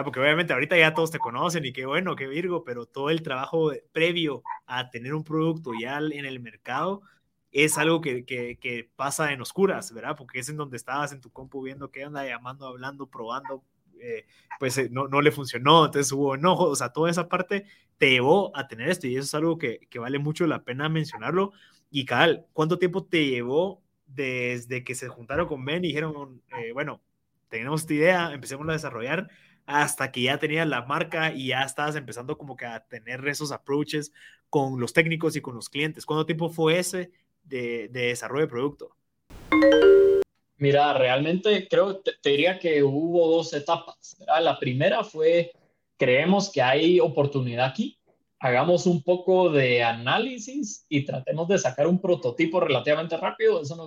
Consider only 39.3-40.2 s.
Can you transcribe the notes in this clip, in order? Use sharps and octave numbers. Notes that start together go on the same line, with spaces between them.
D#4
C#5
A#4
G4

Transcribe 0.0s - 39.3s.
Porque obviamente ahorita ya todos te conocen y qué bueno, qué Virgo, pero todo el trabajo previo a tener un producto ya en el mercado es algo que, que, que pasa en oscuras, ¿verdad? Porque es en donde estabas en tu compu viendo qué anda, llamando, hablando, probando, eh, pues eh, no, no, le funcionó, entonces hubo enojo, o sea, toda esa parte te llevó a tener esto y eso es algo que, vale mucho la pena mencionarlo. Y Cal, ¿cuánto tiempo te llevó desde que se juntaron con Ben y dijeron, eh, bueno, tenemos esta idea, empecemos a desarrollar, hasta que ya tenías la marca y ya estabas empezando como que a tener esos approaches con los técnicos y con los clientes? ¿Cuánto tiempo fue ese de, de desarrollo de producto?